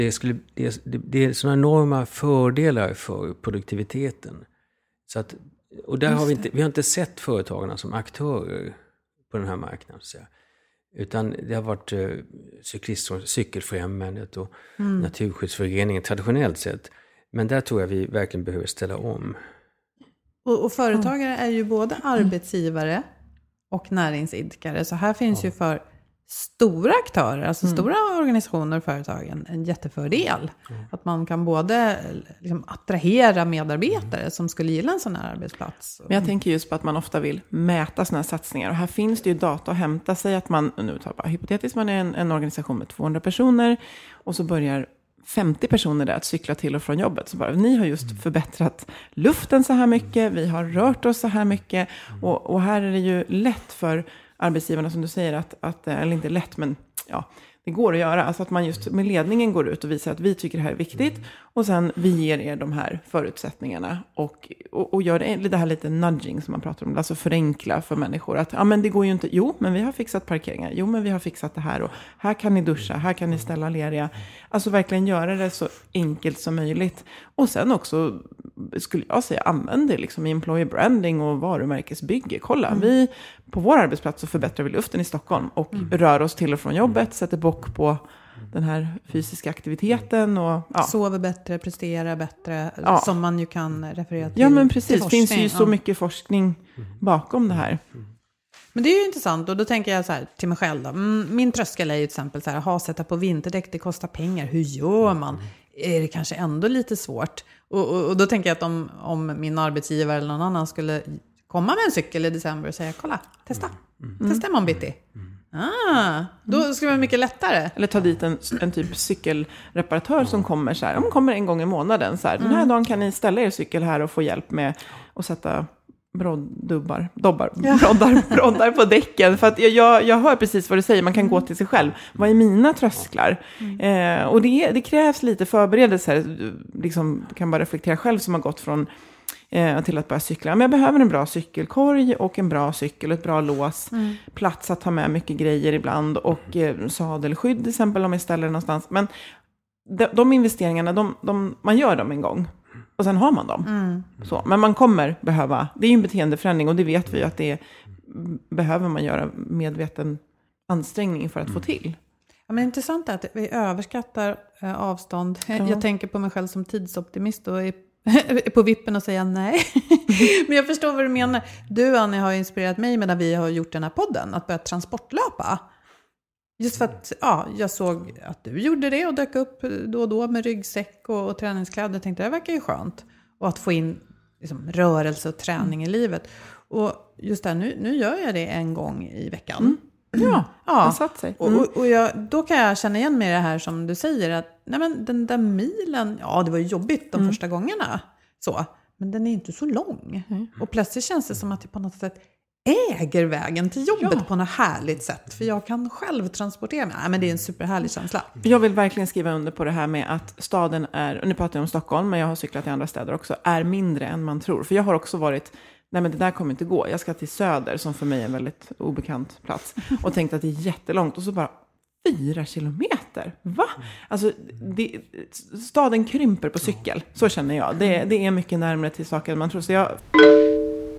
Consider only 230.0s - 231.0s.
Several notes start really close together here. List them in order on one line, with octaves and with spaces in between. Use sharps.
D#4 A4 D5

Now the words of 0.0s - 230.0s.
det, skulle, det, det, det är sådana enorma fördelar för produktiviteten. Så att, och där har vi, inte, vi har inte sett företagarna som aktörer på den här marknaden. Så. Utan det har varit eh, cyklist, Cykelfrämjandet och Naturskyddsföreningen traditionellt sett. Men där tror jag vi verkligen behöver ställa om. Och, och företagare är ju både arbetsgivare och näringsidkare. Så här finns ju för stora aktörer, alltså stora organisationer och företag, en, en jättefördel. Att man kan både liksom, attrahera medarbetare som skulle gilla en sån här arbetsplats. Men jag tänker just på att man ofta vill mäta sådana här satsningar. Och här finns det ju data att hämta sig att man, nu tar bara hypotetiskt, man är en, en organisation med 200 personer och så börjar 50 personer där att cykla till och från jobbet. Så bara, ni har just förbättrat luften så här mycket, vi har rört oss så här mycket. Och, och här är det ju lätt för arbetsgivarna, som du säger, att, att, eh, eller inte lätt, men ja, det går att göra. Alltså att man just med ledningen går ut och visar att vi tycker det här är viktigt. Och sen vi ger er de här förutsättningarna. Och, och, och gör det, det här lite nudging som man pratar om. Alltså förenkla för människor. Att ja men det går ju inte. Jo men vi har fixat parkeringar. Jo men vi har fixat det här. Och här kan ni duscha. Här kan ni ställa leriga. Alltså verkligen göra det så enkelt som möjligt. Och sen också skulle jag säga använd det liksom i employer branding och varumärkesbygge. Kolla, vi på vår arbetsplats så förbättrar vi luften i Stockholm och rör oss till och från jobbet, sätter bock på den här fysiska aktiviteten och ja. Sover bättre, presterar bättre, Ja. som man ju kan referera till Ja men precis, det finns ju så mycket forskning bakom det här. Men det är ju intressant och då tänker jag så här till mig själv då. Mm, Min tröskel är ju till exempel så här, ha sätta på vinterdäck, det kostar pengar. Hur gör man? Är det kanske ändå lite svårt? Och, och, och då tänker jag att om, om min arbetsgivare eller någon annan skulle komma med en cykel i december och säga, kolla, testa. Testa imorgon bitti. Ah, då skulle det vara mycket lättare. Eller ta dit en, en typ cykelreparatör som kommer så här, de kommer en gång i månaden så här, den här dagen kan ni ställa er cykel här och få hjälp med att sätta broddubbar, dobbar, broddar, broddar på däcken. För att jag, jag, jag hör precis vad du säger, man kan gå till sig själv. Vad är mina trösklar? Eh, och det, det krävs lite förberedelser. Du Liksom, kan bara reflektera själv som har gått från eh, till att börja cykla. Men jag behöver en bra cykelkorg och en bra cykel och ett bra lås. Plats att ta med mycket grejer ibland och eh, sadelskydd till exempel om jag ställer det någonstans. Men de, de investeringarna, de, de, man gör dem en gång. Och sen har man dem. Så, men man kommer behöva, det är ju en beteendeförändring och det vet vi ju att det är behöver man göra medveten ansträngning för att få till. Ja, men intressant är att vi överskattar eh, avstånd. Jag tänker på mig själv som tidsoptimist och är, är på vippen att säga nej. men jag förstår vad du menar. Du Annie har inspirerat mig medan vi har gjort den här podden att börja transportlöpa. Just för att ja, jag såg att du gjorde det och dök upp då och då med ryggsäck och, och träningskläder. Jag tänkte det verkar ju skönt. Och att få in liksom, rörelse och träning mm. i livet. Och just det här, nu, nu gör jag det en gång i veckan. Mm. Ja, ja. det har satt sig. Mm. Och, och jag, då kan jag känna igen mig i det här som du säger. att nej men Den där milen, ja det var jobbigt de mm. första gångerna. Så, men den är inte så lång. Mm. Och plötsligt känns det som att jag på något sätt äger vägen till jobbet ja. på något härligt sätt. För jag kan själv transportera mig. Nej, men det är en superhärlig känsla. Jag vill verkligen skriva under på det här med att staden är, nu pratar jag om Stockholm, men jag har cyklat i andra städer också, är mindre än man tror. För jag har också varit nej men det där kommer inte gå. Jag ska till Söder, som för mig är en väldigt obekant plats. Och tänkte att det är jättelångt. Och så bara, fyra kilometer? Va? Alltså, det, staden krymper på cykel. Så känner jag. Det, det, är mycket närmare till saker än man tror. Så jag